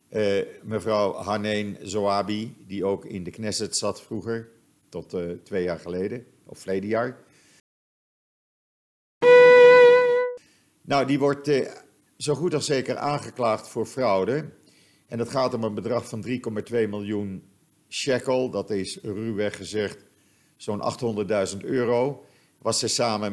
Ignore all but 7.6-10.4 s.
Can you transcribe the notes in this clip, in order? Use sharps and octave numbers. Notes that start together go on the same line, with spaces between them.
B4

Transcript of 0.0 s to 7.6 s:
Mevrouw Haneen Zoabi, die ook in de Knesset zat vroeger, tot twee jaar geleden, of verleden jaar.